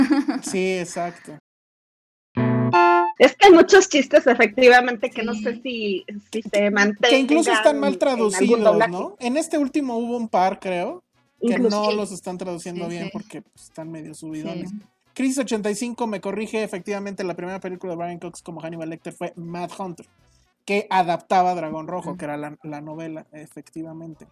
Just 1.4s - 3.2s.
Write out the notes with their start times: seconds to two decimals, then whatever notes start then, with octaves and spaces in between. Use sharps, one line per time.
2.37 B2 A3
2.73 F4 A5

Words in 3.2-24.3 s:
Es que hay muchos chistes, efectivamente, que no sé si, si se mantienen. Que incluso están mal traducidos, ¿no? En este último hubo un par, creo, que no los están traduciendo bien porque pues, están medio subidones. Crisis 85 me corrige, efectivamente, la primera película de Brian Cox como Hannibal Lecter fue Mad Hunter que adaptaba Dragón Rojo, que era la, novela, efectivamente.